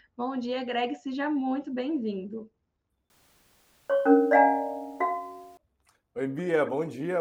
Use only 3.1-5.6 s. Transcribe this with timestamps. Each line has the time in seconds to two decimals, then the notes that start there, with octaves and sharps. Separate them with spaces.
3.90 C#5 C#6
4.05 C#4 D4 A#4
4.31 D5 D#5 F5 F#5 G#5 A#5
5.00 F#4 F5